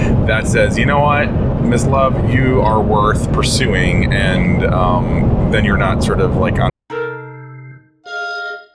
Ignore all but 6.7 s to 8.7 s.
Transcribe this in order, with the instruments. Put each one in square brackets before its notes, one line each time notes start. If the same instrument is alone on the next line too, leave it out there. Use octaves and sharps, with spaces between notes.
[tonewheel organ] C3 [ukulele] D#4 A4 A#4
[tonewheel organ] G#4 D#5 [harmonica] F5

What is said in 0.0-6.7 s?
that says you know what Miss Love you are worth pursuing and um, then you're not sort of like on